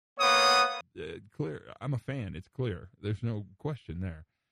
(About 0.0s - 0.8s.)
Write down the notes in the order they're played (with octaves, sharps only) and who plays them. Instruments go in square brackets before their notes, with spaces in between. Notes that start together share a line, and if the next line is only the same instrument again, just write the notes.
[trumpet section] A#3 B3 C#5 F#5 D#6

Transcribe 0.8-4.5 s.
uh, clear, I'm a fan. It's clear. There's no question there.